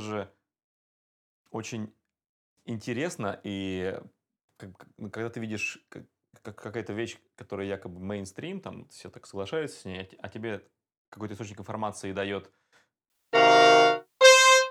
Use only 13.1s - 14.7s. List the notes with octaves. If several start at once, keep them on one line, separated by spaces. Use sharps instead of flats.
C3 D#3 F#4 A#4 F5
C5